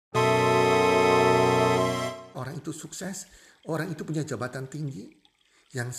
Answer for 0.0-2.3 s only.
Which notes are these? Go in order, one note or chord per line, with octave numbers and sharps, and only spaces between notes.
F#2 B2 A4 E5 C6 D#6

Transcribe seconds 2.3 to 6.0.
orang itu sukses, orang itu punya jabatan tinggi. Yang